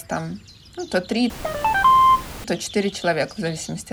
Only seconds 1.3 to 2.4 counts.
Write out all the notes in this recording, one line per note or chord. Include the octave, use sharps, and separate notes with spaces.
D#5
D5
A5
G5
C6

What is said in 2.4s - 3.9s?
то четыре человека, в зависимости